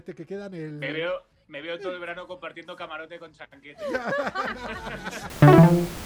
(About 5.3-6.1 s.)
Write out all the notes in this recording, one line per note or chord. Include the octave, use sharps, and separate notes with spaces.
D3
F#4
E4
E3
F3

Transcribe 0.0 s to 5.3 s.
este que quedan? El. Me veo, me veo todo el verano compartiendo camarote con chanquete.